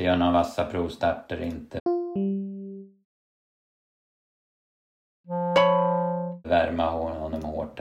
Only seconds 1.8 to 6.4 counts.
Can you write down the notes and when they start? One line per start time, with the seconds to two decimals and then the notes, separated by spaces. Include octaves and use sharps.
1.86 F4
2.16 G3
5.27 F3
5.56 C#5 B5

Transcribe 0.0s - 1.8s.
göra några vassa provstarter, inte